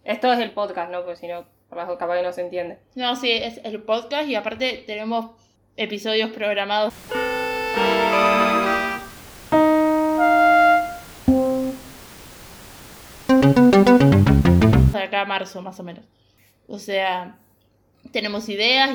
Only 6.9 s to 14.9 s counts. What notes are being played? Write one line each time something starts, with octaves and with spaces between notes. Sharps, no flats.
C4 A4 B4
G3 A#3 E4 A#4
D5 B5 D#6 D7
G4
D#4
F5
C4
C4
C#3
B3
G3
B3
C#3
G2
C#2
F2
A2
C2